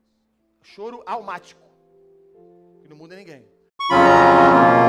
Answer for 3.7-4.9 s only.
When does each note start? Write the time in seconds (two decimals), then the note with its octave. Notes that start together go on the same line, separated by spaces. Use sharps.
3.80 C#6
3.90 F2 C#3 F#3 C#4 F4 B5
4.05 A#5
4.51 B2 A#3 F4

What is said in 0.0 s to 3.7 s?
Choro almático. Que não muda ninguém.